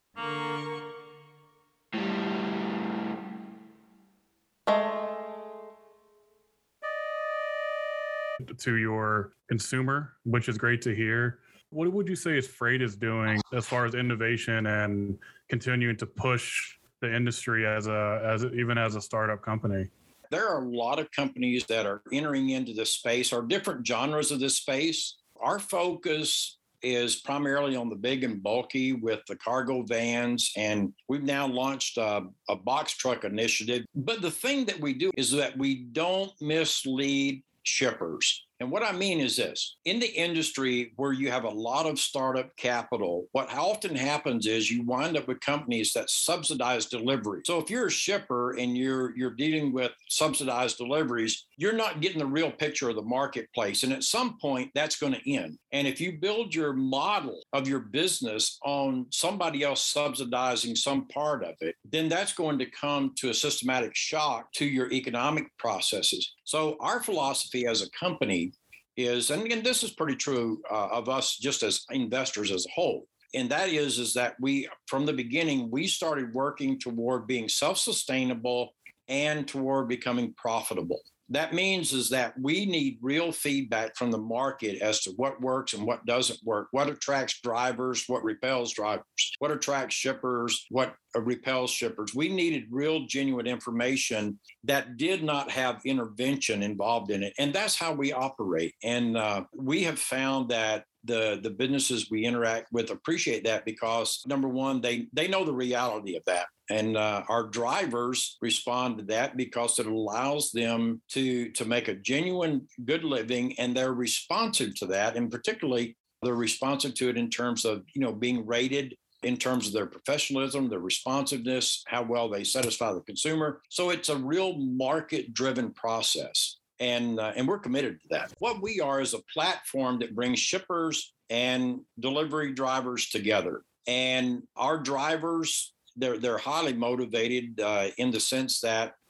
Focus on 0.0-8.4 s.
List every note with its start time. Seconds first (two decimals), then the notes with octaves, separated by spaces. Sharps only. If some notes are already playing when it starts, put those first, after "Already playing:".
0.17 D3 A#3 A#4 C#6
1.94 A2 G3
4.67 G#3 A3
6.83 D5 D#5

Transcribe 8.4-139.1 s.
to your consumer, which is great to hear. What would you say is Frayt is doing as far as innovation and continuing to push the industry as a as even as a startup company? There are a lot of companies that are entering into this space or different genres of this space. Our focus is primarily on the big and bulky with the cargo vans. And we've now launched a, a box truck initiative. But the thing that we do is that we don't mislead shippers. And what I mean is this in the industry where you have a lot of startup capital, what often happens is you wind up with companies that subsidize delivery. So if you're a shipper and you're you're dealing with subsidized deliveries, you're not getting the real picture of the marketplace. And at some point that's going to end. And if you build your model of your business on somebody else subsidizing some part of it, then that's going to come to a systematic shock to your economic processes. So our philosophy as a company is, and again, this is pretty true uh, of us just as investors as a whole. And that is, is that we, from the beginning, we started working toward being self-sustainable and toward becoming profitable that means is that we need real feedback from the market as to what works and what doesn't work. What attracts drivers? What repels drivers? What attracts shippers? What repels shippers? We needed real genuine information that did not have intervention involved in it. And that's how we operate. And uh, we have found that the the businesses we interact with appreciate that because number one they they know the reality of that and uh, our drivers respond to that because it allows them to to make a genuine good living and they're responsive to that and particularly they're responsive to it in terms of you know being rated in terms of their professionalism their responsiveness how well they satisfy the consumer so it's a real market driven process and uh, and we're committed to that. What we are is a platform that brings shippers and delivery drivers together. And our drivers, they're they're highly motivated uh, in the sense that